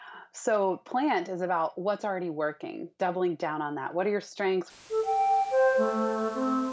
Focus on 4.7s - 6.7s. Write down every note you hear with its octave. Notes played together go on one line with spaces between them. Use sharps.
A4
G5
C5
A3
C4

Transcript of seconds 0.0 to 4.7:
So, plant is about what's already working, doubling down on that. What are your strengths?